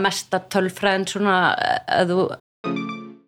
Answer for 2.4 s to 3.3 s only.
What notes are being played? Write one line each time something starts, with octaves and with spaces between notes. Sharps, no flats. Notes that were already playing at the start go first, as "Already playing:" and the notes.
C#3 F3 A3 D#6
D6
D6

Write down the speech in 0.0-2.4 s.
mesta tölfræðin svona að þú